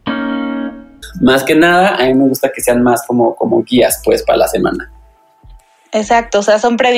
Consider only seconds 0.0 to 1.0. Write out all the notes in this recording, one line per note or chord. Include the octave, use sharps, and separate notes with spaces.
A#3 C#4 D#4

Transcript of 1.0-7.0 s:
más que nada a mí me gusta que sean más como, como guías pues para la semana. Exacto, o sea, son